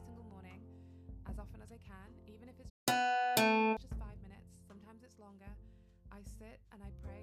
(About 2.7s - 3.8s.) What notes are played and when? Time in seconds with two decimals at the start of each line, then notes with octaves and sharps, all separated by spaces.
2.88 B3
3.37 A3